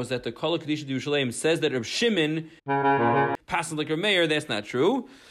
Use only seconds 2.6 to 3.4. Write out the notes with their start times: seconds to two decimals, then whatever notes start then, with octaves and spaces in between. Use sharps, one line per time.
2.68 C#3
2.83 C#3
2.99 A#2
3.13 C#3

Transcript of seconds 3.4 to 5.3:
passes like a mayor. That's not true.